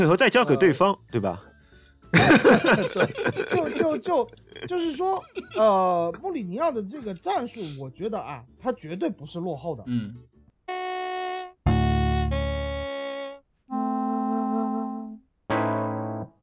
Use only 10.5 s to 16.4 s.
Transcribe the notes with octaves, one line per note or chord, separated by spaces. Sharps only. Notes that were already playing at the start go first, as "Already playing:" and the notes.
F#4
D2 A2 F#4
C#4
A3 C4
A2 C#4 D#4 E4 B4 C5